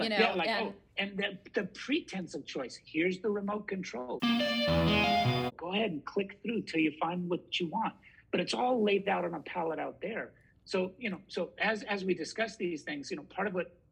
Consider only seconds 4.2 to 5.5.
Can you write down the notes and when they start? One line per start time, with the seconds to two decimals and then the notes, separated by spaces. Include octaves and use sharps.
4.23 A#3
4.40 D5
4.68 E2
4.87 G#3
5.04 F5
5.25 B2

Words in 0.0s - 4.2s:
You know, yeah, like and, oh, and the, the pretense of choice. Here's the remote control.